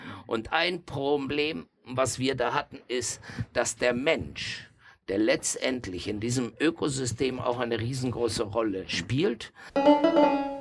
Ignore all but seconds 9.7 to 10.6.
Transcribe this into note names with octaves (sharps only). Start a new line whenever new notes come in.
C#4
D4
E4
D4
C#4